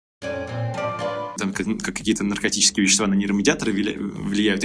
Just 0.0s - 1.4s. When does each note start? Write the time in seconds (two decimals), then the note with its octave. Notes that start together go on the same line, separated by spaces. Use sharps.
0.22 F2 C#4 D5
0.47 A#2 C4
0.74 F3 D5
0.99 D4 F4 B4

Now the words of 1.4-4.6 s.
там, как, как какие-то наркотические вещества на нейромедиаторы влияют.